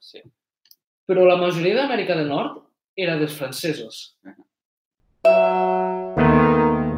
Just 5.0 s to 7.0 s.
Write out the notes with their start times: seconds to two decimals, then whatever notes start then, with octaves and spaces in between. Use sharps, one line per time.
5.25 F#3 E5
6.17 D#2 D#3 A3 B3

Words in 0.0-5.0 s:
Sí. Però la majoria d'Amèrica del Nord era dels francesos.